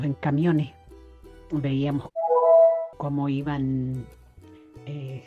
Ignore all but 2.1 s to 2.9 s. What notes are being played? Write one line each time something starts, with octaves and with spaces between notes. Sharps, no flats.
E5
G#5
B4
B5
E5